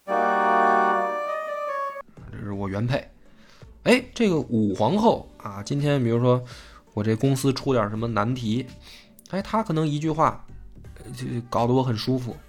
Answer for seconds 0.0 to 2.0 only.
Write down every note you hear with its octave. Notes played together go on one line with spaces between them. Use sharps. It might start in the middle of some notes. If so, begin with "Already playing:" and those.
G3 A#3 D#4 F#4 D5
D#5
D5
C#5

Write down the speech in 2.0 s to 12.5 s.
这是我原配。哎，这个武皇后啊，今天比如说我这公司出点什么难题，哎，她可能一句话，呃就搞得我很舒服。